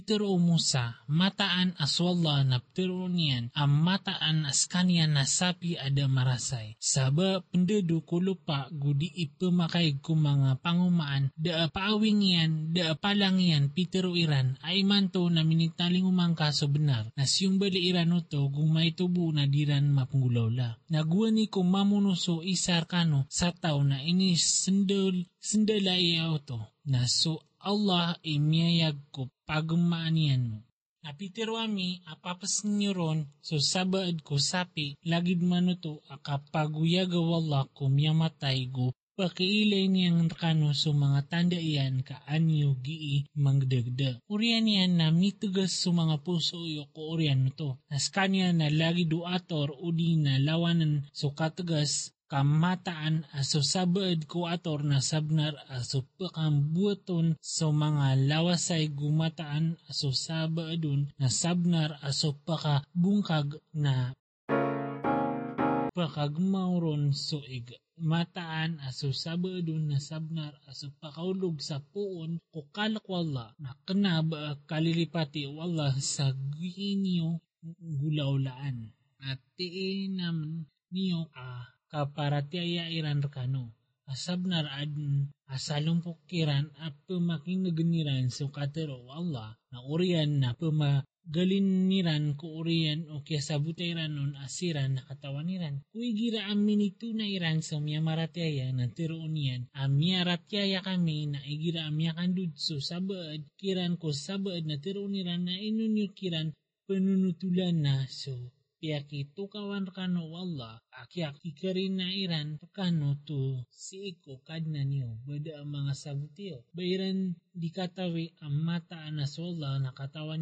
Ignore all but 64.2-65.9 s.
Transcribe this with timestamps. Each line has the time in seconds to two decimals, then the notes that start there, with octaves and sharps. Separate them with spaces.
64.49 C#3 A3 C#4 F4 A#4
65.04 C3 D#3 A#3 C#4
65.58 C3 D#3 A#3 C#4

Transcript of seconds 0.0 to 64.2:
Peter o Musa, mataan aswalla na pero niyan, ang mataan as kanya na sapi ada marasay. Saba pendedu ko lupa gudi ipamakay ko mga pangumaan, da paawing yan, da palang yan, Peter o Iran, ay manto na minitaling umangka so benar, na siyong bali Iran to, gumay tubo na diran mapunggulawla. Naguani ko mamunuso isar kano sa tao na ini sendal, sendala iya to, na so Allah imiyayag ko pagmaanian mo. Napitiro ami apapas ninyo ron so sabaad ko sapi lagid manuto akapaguyagaw Allah ko miyamatay go pakiilay niyang kano so mga tanda iyan ka anyo gii mangdagda. Urian yan na mitugas so mga puso yo ko urian to. Nas kanya na lagi duator udi na lawanan so katagas kamataan aso sabad ko ator na sabnar aso pakambuaton so mga lawasay gumataan aso sabadun na sabnar aso pakabungkag na